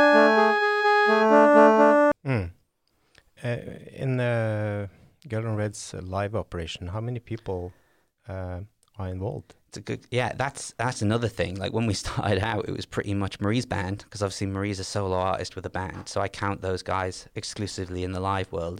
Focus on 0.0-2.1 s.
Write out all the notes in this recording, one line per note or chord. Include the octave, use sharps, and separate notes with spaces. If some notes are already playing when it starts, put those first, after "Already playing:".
Already playing: D4 G#5
A3
G#4
G#4
G#4
A3
D4
A3
D4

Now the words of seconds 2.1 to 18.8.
Mm. Uh, in uh, Girl Red's live operation, how many people uh, are involved? It's a good, yeah. That's that's another thing. Like when we started out, it was pretty much Marie's band because obviously Marie's a solo artist with a band, so I count those guys exclusively in the live world,